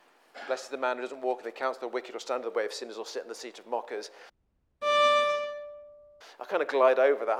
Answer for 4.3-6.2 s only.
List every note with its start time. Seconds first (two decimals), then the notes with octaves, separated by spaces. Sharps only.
4.83 D5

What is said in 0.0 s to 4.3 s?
Blessed is the man who doesn't walk in the counsel of the wicked or stand in the way of sinners or sit in the seat of mockers.